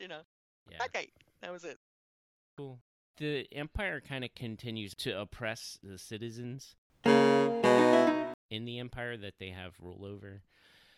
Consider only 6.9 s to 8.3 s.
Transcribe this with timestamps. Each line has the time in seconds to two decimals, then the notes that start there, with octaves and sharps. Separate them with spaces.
7.06 C#3 A#3
7.64 B2 G#3
7.78 D#4
7.93 E4
8.07 D#4